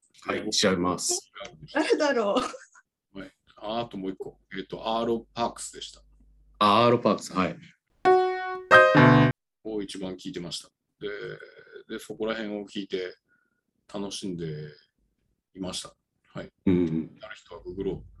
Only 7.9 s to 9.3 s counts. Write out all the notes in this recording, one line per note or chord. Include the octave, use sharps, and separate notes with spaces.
F#4
C5 D#5 D#6 G6
D2 B2 D3